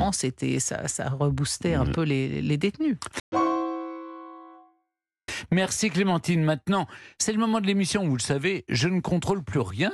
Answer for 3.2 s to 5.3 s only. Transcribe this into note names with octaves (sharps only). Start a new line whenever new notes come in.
E4 C5 F#5 C6 C#6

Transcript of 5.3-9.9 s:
Merci Clémentine. Maintenant, c'est le moment de l'émission, vous le savez, je ne contrôle plus rien.